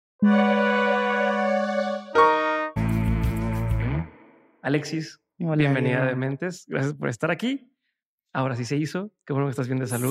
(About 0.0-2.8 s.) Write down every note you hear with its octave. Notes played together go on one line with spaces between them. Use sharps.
G#3 B4 C#5 D5 F#5
D#4 A#4 C#6